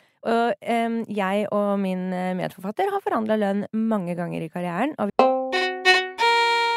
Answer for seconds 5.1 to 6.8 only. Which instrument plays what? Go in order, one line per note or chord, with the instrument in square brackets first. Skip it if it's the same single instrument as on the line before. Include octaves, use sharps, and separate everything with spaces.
[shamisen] C4
[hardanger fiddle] F#4
F#4
A#4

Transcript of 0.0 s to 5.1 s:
Og um, jeg og min eh, medforfatter har forhandla lønn mange ganger i karrieren, og